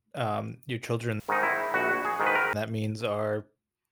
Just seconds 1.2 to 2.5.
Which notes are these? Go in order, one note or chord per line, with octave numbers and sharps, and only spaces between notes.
G#2 D#3 D#4
E4
A#1 F#4
G#4
G#2 D#3
B4
A#4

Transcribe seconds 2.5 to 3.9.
That means are